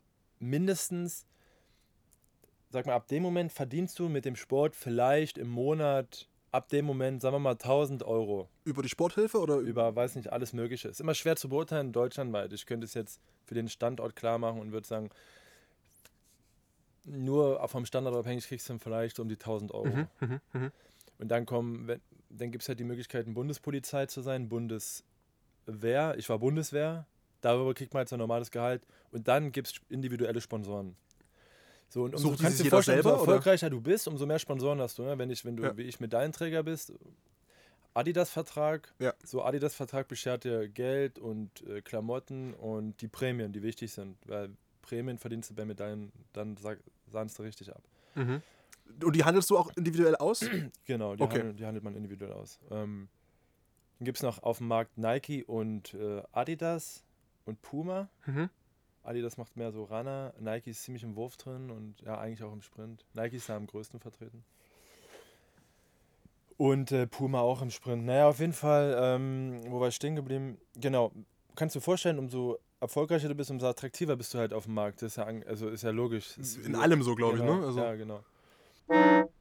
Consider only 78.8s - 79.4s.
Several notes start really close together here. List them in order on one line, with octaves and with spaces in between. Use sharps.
E3 D#4 F#3 D4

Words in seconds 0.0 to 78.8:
mindestens sag mal, ab dem Moment verdienst du mit dem Sport vielleicht im Monat, ab dem Moment, sagen wir mal, 1000 Euro. über die Sporthilfe oder Über, weiß nicht, alles Mögliche. Ist immer schwer zu beurteilen, deutschlandweit. Ich könnte es jetzt für den Standort klar machen und würde sagen, nur vom Standort abhängig kriegst du dann vielleicht so um die 1000 Euro. Mhm, mhm, mhm. Und dann kommen, wenn, dann gibt es halt die Möglichkeiten, Bundespolizei zu sein, Bundeswehr. Ich war Bundeswehr. Darüber kriegt man jetzt ein normales Gehalt. Und dann gibt es individuelle Sponsoren. So, und umso kannst du dir vorstellen, umso selber, oder? erfolgreicher du bist, umso mehr Sponsoren hast du. Ne? Wenn, ich, wenn du, Ja. wie ich, Medaillenträger bist, Adidas-Vertrag, Ja. so Adidas-Vertrag beschert dir Geld und äh, Klamotten und die Prämien, die wichtig sind. Weil Prämien verdienst du bei Medaillen, dann sahnst du richtig ab. Mhm. Und die handelst du auch individuell aus? Genau, die, Okay. handelt, die handelt man individuell aus. Ähm, dann gibt es noch auf dem Markt Nike und äh, Adidas und Puma. Mhm. Adidas macht mehr so Runner, Nike ist ziemlich im Wurf drin und ja, eigentlich auch im Sprint. Nike ist da am größten vertreten. Und äh, Puma auch im Sprint. Naja, auf jeden Fall, ähm, wo war ich stehen geblieben? Genau, kannst du dir vorstellen, umso erfolgreicher du bist, umso attraktiver bist du halt auf dem Markt. Das ist ja, also ist ja logisch. Ist In allem so, glaube genau, ich, ne? Also, Ja, genau.